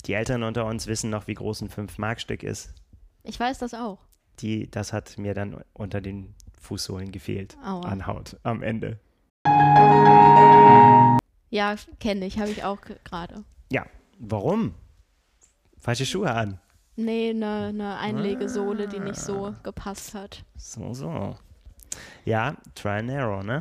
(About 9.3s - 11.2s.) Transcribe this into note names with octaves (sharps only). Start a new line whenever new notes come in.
D3 G#5
G#5
G#3 B3 G#5
A#5
D3 G#5
A#5
G#3 B3 A#5
G#5
B2 A#5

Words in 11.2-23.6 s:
Ja, kenne ich, habe ich auch gerade. Ja, warum? Falsche Schuhe an. Nee, eine ne Einlegesohle, die nicht so ah. gepasst hat. So, so. Ja, try and error, ne?